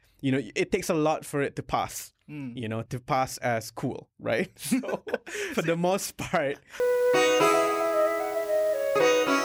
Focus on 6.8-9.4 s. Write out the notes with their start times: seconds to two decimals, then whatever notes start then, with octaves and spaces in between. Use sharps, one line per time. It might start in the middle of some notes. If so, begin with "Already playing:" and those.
Already playing: B4
7.13 D#4 F#4
7.40 E4 G#4 F#5
7.54 E5
7.67 F#5
7.80 E5
7.93 D#5
8.06 E5
8.20 F#5
8.34 E5
8.47 D#5
8.73 C#5
8.95 G#4
9.00 D#4 F#4 B4
9.27 C#4 E4 F#4